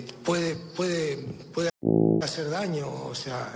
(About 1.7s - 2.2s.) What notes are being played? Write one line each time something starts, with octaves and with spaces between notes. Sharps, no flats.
A1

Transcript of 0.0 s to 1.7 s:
puede, puede, puede